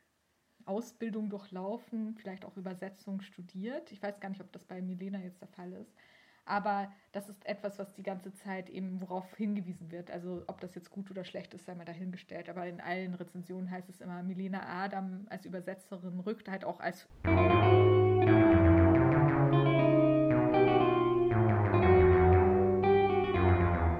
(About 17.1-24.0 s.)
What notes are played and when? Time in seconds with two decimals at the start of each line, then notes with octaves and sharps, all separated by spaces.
17.24 F#2 E4
17.37 F4
17.50 G#2 F4
17.63 F#4
18.22 F4
18.27 A2 E4
18.40 G2
18.52 F2
18.64 F2
18.77 F#2
18.95 C3
19.12 D3
19.28 C#3
19.53 F4
19.66 E4
19.79 D#4
20.30 B2
20.54 G4
20.68 F#4
20.80 F4
21.31 A2
21.49 G#2
21.65 G2
21.74 F4
21.82 F2 F#4
21.99 F2
22.12 E2
22.16 F2
22.33 G2
22.84 G4
23.10 F#4
23.24 F#4
23.34 F#2 F4
23.48 F2
23.61 F2
23.74 E2